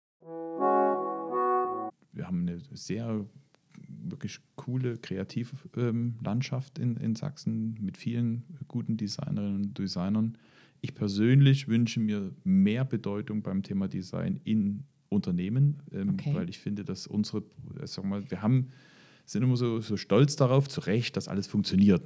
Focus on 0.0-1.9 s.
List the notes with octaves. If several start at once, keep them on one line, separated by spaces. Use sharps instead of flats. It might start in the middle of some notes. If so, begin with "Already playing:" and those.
E3
G#3 C#4 F#4
E3
B3 F#4
A2